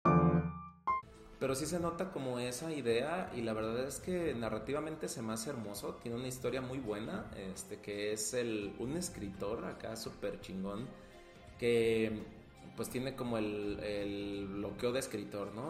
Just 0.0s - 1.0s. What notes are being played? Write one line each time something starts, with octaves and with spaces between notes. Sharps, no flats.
E2 D3 F3 D6
C6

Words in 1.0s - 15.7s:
Pero sí se nota como esa idea y la verdad es que narrativamente se me hace hermoso. Tiene una historia muy buena, este, que es el, un escritor acá súper chingón que pues tiene como el, el, bloqueo de escritor, ¿no?